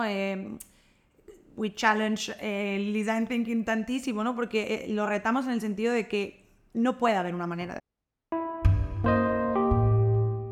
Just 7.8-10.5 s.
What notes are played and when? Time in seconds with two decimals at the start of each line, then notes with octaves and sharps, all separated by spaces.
8.32 E4
8.65 G2
9.04 C#3 A#3 C5 D#5
9.56 G4
9.71 A2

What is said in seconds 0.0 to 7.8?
Eh, we challenge eh, el design thinking tantísimo, ¿no? Porque eh, lo retamos en el sentido de que no puede haber una manera de